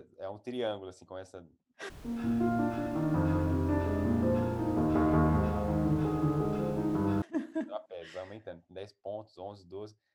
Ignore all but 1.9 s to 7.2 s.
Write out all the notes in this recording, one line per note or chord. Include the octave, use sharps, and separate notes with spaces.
A#3
A#2
F4
D4
D4
D#3
F2
F2
C3
D4
G#3
A#2
F3
A#3
D#4
D#2
D#2
D#2
G#2
G#2
D#3
D3
G#4
D3
G#3
F3
D#4
G2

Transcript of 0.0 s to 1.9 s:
é um triângulo, assim, com essa